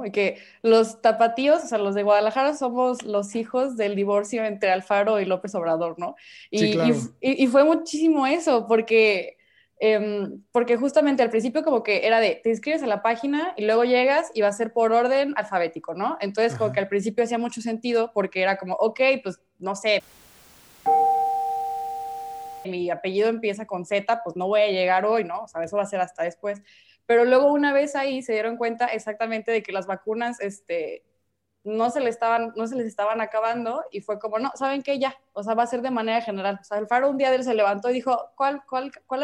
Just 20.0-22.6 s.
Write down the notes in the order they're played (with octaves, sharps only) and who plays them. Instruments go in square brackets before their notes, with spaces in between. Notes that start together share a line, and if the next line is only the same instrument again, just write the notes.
[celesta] A#4 G5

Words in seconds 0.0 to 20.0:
Y que los tapatíos, o sea, los de Guadalajara somos los hijos del divorcio entre Alfaro y López Obrador, ¿no? Y, y fue muchísimo eso, porque Em, porque justamente al principio como que era de, te inscribes a la página y luego llegas y va a ser por orden alfabético, ¿no? Entonces como que al principio hacía mucho sentido porque era como, ok, pues no sé,